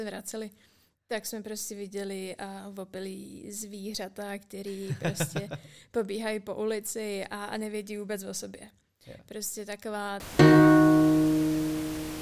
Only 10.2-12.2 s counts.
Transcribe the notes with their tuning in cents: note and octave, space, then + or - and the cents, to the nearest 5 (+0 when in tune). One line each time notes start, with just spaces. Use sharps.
D#3 +0 F#4 -10